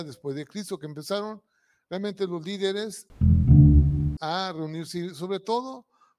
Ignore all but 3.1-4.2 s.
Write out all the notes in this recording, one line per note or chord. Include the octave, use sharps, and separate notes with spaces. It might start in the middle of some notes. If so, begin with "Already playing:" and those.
E1
D2 D3